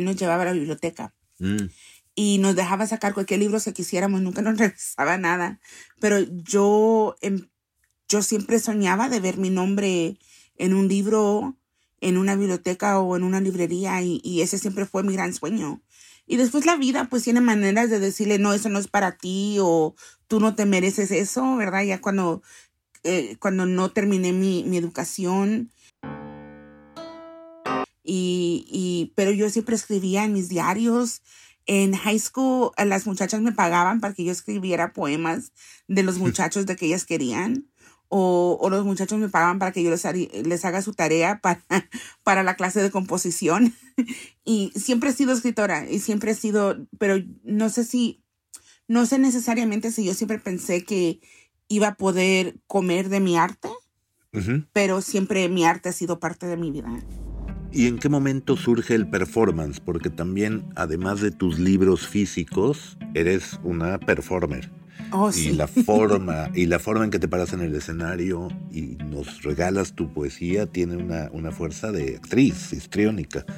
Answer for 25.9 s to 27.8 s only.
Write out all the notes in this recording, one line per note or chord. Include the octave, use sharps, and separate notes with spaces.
D2
E4
D2 C4 G4 A4 B4 D#5 F#5 A#5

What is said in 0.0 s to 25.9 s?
nos llevaba a la biblioteca. Mm. Y nos dejaba sacar cualquier libro que quisiéramos, nunca nos regresaba nada. Pero yo, em, yo siempre soñaba de ver mi nombre en un libro, en una biblioteca o en una librería y, ese siempre fue mi gran sueño. Y después la vida pues tiene maneras de decirle, no, eso no es para ti o tú no te mereces eso, ¿verdad? Ya cuando, eh, cuando no terminé mi, mi educación